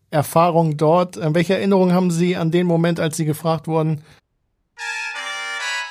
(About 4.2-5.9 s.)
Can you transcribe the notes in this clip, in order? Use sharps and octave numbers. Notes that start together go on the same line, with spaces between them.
A#4 G#5 A5
C4 A#4 D5
C#5 E5 F#5 G#5 A#5 B5